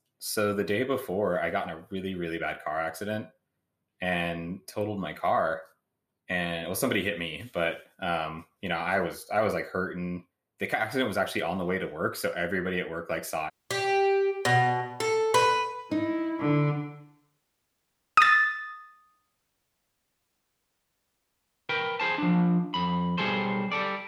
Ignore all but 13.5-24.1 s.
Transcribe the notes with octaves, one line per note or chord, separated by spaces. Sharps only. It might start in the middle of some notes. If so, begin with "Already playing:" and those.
G4
B2
A4
B4
D#4 E4
D3
D#6 A6
A#4 B4 G5
G#4 C5 A5
F3 D4
F2 B5
B1 C3 G3 G#4 A4 C5
G3 A4 D5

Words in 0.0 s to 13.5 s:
so the day before, I got in a really, really bad car accident and totaled my car. And well, somebody hit me, but um, you know, I was I was like hurting. The accident was actually on the way to work, so everybody at work like saw